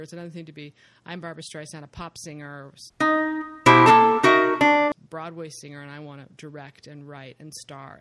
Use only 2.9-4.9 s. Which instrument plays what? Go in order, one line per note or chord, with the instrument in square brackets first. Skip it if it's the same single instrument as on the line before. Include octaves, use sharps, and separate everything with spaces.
[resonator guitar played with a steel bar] D#4
B2 E4 G4 C5
A#3 C4 A4 A5
D#4 F#4 A#4 E5
D4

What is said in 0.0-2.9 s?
It's another thing to be I'm Barbra Streisand, a pop singer,